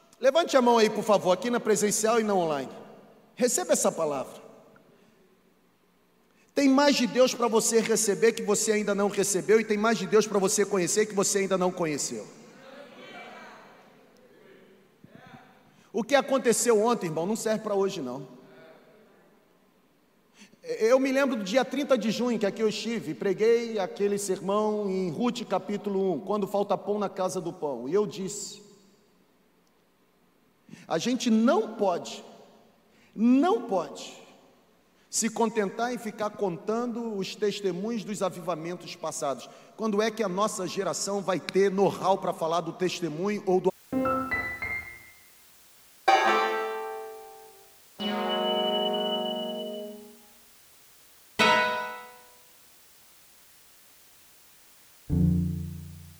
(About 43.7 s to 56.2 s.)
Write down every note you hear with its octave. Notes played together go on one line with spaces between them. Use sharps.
C4
E6
B6
C7
G#4 A4 C#5 D#5 G5
A3 C4 G4 A4
F#3 G#3 A#3 G#4 F#7
B4 D#5 E5 F#5 G#5 A#5
F2 D3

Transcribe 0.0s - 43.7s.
Levante a mão aí, por favor, aqui na presencial e na online. Receba essa palavra. Tem mais de Deus para você receber que você ainda não recebeu, e tem mais de Deus para você conhecer que você ainda não conheceu. O que aconteceu ontem, irmão, não serve para hoje, não. Eu me lembro do dia 30 de junho, que aqui eu estive, preguei aquele sermão em Ruth capítulo 1, quando falta pão na casa do pão, e eu disse: a gente não pode, não pode se contentar em ficar contando os testemunhos dos avivamentos passados. Quando é que a nossa geração vai ter know-how para falar do testemunho ou do